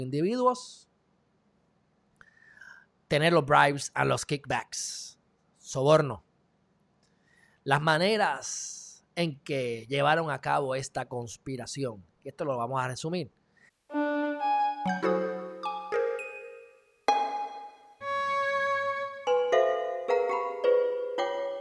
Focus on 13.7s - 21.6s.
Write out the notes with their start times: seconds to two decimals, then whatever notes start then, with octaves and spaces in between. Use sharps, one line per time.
13.92 D4
14.41 G#5
14.86 F#3 F#5 G6
15.03 E4 F#4 A4 C5 D#6
15.63 G#5 D6
15.92 G#4 A#4 C5
16.19 D#7
17.08 G#5
18.04 C#5
19.27 B4 G#5 C6
19.52 F#4 A4 C5 E5 F5
20.08 G#4 A#4 B4 F5 F#5 A#5
20.29 G4 F#5 B5
20.64 F4 G#4 B4 C5 D5
21.18 F4 C#5 F#5 G5 D6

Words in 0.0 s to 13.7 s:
individuos? Tener los bribes a los kickbacks. Soborno. Las maneras en que llevaron a cabo esta conspiración. Esto lo vamos a resumir.